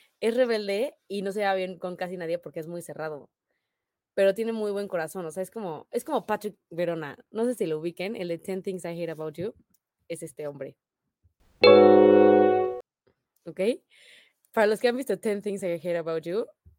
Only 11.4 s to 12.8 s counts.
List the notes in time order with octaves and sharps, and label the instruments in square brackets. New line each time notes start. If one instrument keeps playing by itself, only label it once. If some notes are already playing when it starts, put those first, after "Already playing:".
[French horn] G#2 [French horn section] F#4 [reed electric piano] G#4 C#5 [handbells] B4